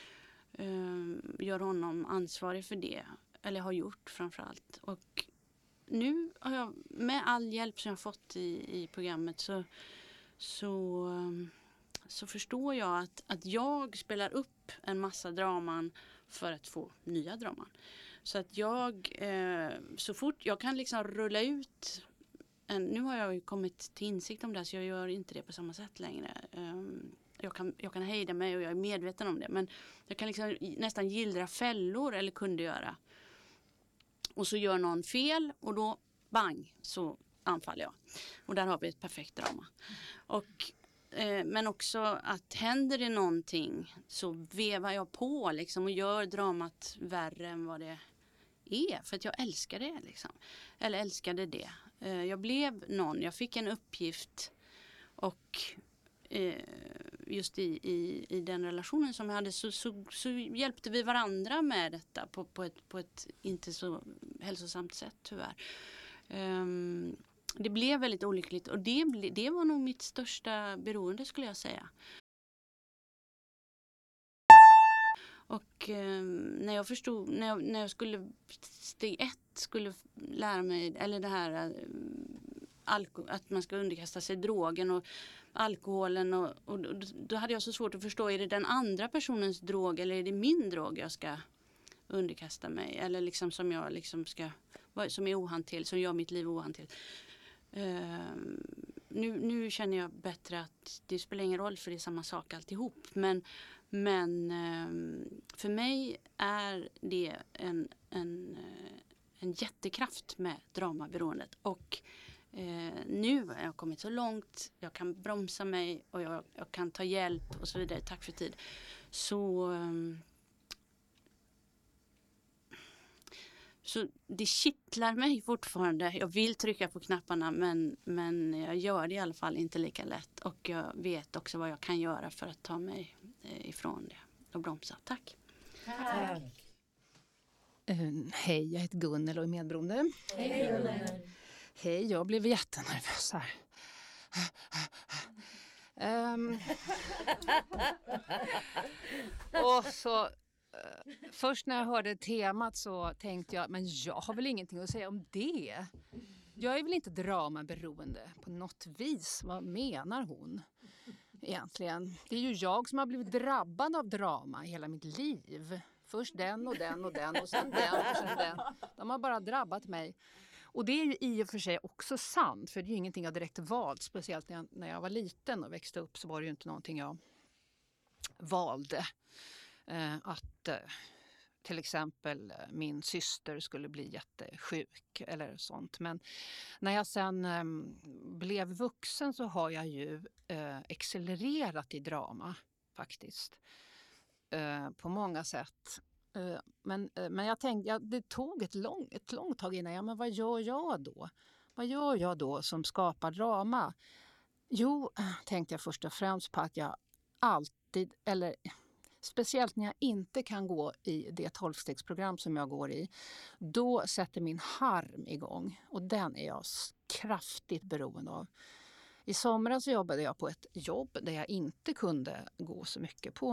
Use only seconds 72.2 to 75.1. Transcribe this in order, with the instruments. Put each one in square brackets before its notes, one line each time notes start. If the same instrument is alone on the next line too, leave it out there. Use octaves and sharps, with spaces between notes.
[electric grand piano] A5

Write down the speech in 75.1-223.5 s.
Och eh, när jag förstod, när jag, när jag skulle steg ett skulle lära mig, eller det här eh, alko, att man ska underkasta sig drogen och alkoholen och, och då hade jag så svårt att förstå, är det den andra personens drog eller är det min drog jag ska underkasta mig eller liksom som jag liksom ska, som är ohanterlig, som gör mitt liv ohanterligt. Ehm, nu, nu känner jag bättre att det spelar ingen roll för det är samma sak alltihop. Men, men ehm, för mig är det en, en, eh, en jättekraft med dramaberoendet. Och eh, nu har jag kommit så långt, jag kan bromsa mig och jag, jag kan ta hjälp och så vidare. Tack för tid. Så ehm, Så det kittlar mig fortfarande. Jag vill trycka på knapparna men, men jag gör det i alla fall inte lika lätt. Och jag vet också vad jag kan göra för att ta mig eh, ifrån det och bromsa. Tack. Tack. Uh, hej, jag heter Gunnel och är medberoende. Hej Gunnel. Hej, jag blev jättenervös här. Um, och så Eh, först när jag hörde temat så tänkte jag, men jag har väl ingenting att säga om det. Jag är väl inte dramaberoende på något vis. Vad menar hon egentligen? Det är ju jag som har blivit drabbad av drama hela mitt liv. Först den och den och den och sen den och sen den. De har bara drabbat mig. Och det är ju i och för sig också sant, för det är ju ingenting jag direkt valt. Speciellt när jag, när jag var liten och växte upp så var det ju inte någonting jag valde. Eh, att eh, till exempel eh, min syster skulle bli jättesjuk eller sånt. Men när jag sen ehm, blev vuxen så har jag ju eh, accelererat i drama faktiskt. Eh, på många sätt. Men, men jag tänkte, ja, det tog ett, lång, ett långt tag innan, ja men vad gör jag då? Vad gör jag då som skapar drama? Jo, tänkte jag först och främst på att jag alltid, eller Speciellt när jag inte kan gå i det tolvstegsprogram som jag går i. Då sätter min harm igång och den är jag kraftigt beroende av. I somras jobbade jag på ett jobb där jag inte kunde gå så mycket på